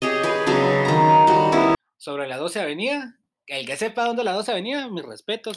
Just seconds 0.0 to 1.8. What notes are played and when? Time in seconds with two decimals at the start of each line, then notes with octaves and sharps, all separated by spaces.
0.02 G4 G#4 C#5 D#5
0.23 G#4 B4
0.47 C#3 F#3 B3 D4
0.85 D#3 A#5
1.27 G3 F#4
1.52 B3 C#4 E4